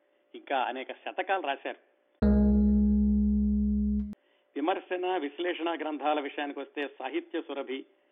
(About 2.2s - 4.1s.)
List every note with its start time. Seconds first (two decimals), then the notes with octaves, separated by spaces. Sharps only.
2.22 C2 G#3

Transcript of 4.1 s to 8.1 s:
విమర్శన విశ్లేషణ గ్రంథాల విషయానికి వస్తే సాహిత్య సురభి